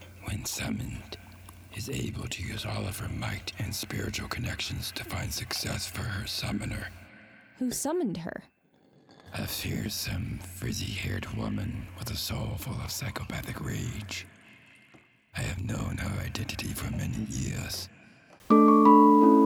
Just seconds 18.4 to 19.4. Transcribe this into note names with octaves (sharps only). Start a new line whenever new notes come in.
A3 D4 A4 D6
C#6
A3 D4 A4 B5
A3 C#4 E4 A4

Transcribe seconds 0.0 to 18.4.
when summoned, is able to use all of her might and spiritual connections to find success for her summoner. Who summoned her? A fearsome, frizzy haired woman with a soul full of psychopathic rage. I have known her identity for many years,